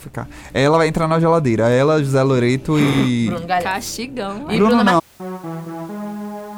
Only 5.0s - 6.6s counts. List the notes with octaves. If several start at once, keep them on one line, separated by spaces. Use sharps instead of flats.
F#3
E3
E3
G#3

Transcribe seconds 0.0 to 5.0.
ficar. Ela vai entrar na geladeira. Ela, José Loreto e. Bruno Galhaço. Castigão. E Bruno Bruna não,